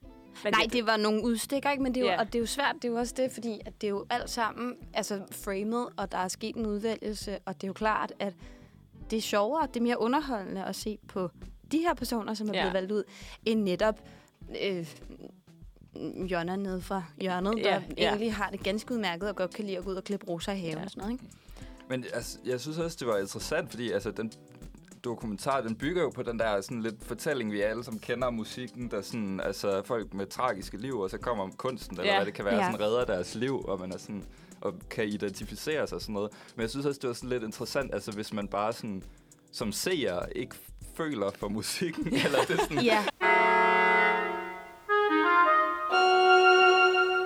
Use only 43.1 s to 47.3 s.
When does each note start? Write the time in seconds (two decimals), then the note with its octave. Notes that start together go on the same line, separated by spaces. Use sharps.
43.21 F#3 A3 F4 F#4 G#4
44.89 G#4
45.09 D#4
45.24 F4
45.46 D#5
45.90 F#4 F6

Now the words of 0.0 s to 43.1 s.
Men Nej, det var nogle udstikker, ikke? Men det er jo, Ja. og det er jo svært, det er jo også det, fordi at det er jo alt sammen altså framed, og der er sket en udvælgelse, og det er jo klart, at det er sjovere, det er mere underholdende at se på de her personer, som er Ja. blevet valgt ud, end netop øh, Jonna nede fra hjørnet, der Ja, ja. egentlig har det ganske udmærket og godt kan lide at gå ud og klippe roser i haven Ja. og sådan noget, ikke? Men altså, jeg synes også, det var interessant, fordi altså, den dokumentar, den bygger jo på den der sådan lidt fortælling, vi alle som kender musikken, der sådan, altså folk med tragiske liv, og så kommer kunsten, eller Ja. hvad det kan være, Ja. sådan redder deres liv, og man er sådan, og kan identificere sig og sådan noget. Men jeg synes også, det var sådan lidt interessant, altså hvis man bare sådan, som seer ikke føler for musikken, eller det sådan Ja.